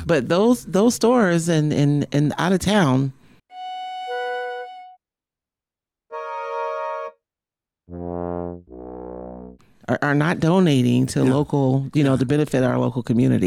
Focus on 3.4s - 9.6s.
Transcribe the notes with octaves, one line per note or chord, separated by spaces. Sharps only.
F#5
B4
A#4 C#5 D#5
F2
B1